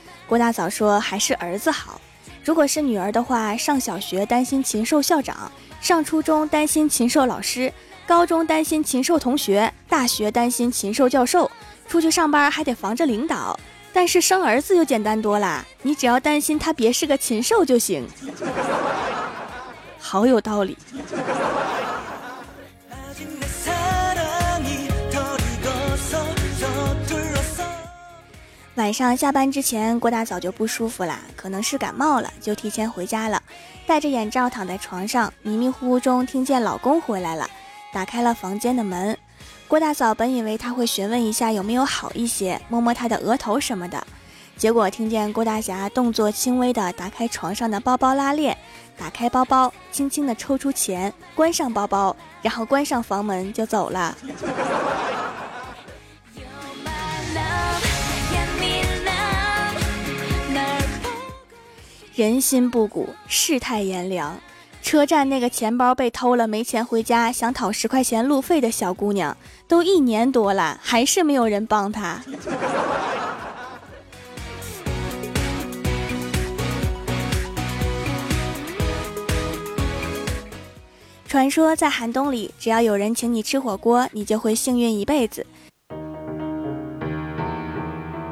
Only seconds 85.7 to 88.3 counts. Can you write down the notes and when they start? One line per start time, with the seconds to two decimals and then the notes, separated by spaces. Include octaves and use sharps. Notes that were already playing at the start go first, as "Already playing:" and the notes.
85.90 D#2 D#4
86.14 D#4
86.27 D#2
86.40 D#4
86.64 C#3
87.01 D#2
87.38 E2
87.75 E2
88.13 E4